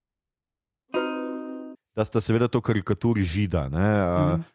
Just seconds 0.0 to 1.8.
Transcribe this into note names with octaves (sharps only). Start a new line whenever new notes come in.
C4 D#4 F4 F#4 B4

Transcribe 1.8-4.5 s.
da sta seveda to karikaturi žida. Ne, mm.